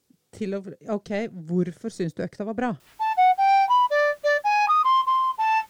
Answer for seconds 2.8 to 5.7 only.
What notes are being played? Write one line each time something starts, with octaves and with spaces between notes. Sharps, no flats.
A5
F#5
G5
B5
D5
D5
G#5
D#6
C6
C6
A5